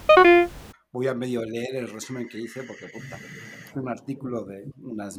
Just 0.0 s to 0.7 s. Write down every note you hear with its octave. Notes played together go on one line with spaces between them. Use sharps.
D#5
F#4
F4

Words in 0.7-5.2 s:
Voy a medio leer el resumen que hice porque, puta, es un artículo de unas